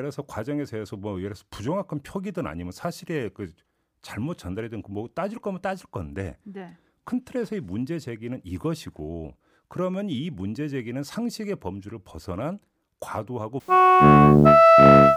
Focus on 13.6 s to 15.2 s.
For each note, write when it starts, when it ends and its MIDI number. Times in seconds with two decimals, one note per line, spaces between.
13.70 14.31 66
14.01 14.48 38
14.46 15.12 76
14.78 15.03 37